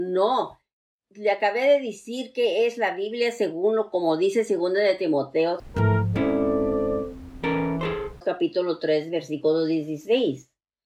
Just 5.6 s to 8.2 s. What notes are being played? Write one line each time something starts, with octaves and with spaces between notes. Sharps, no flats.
G#2 E3 F3 A3 A#4
G#2 C4 C#4 E4 A4 C5 D5
E3 C#4 A4 A#4
G#4 A4 C5